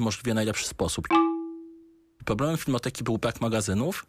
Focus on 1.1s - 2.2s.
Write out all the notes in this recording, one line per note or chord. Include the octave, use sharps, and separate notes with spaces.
E4 G#5 D6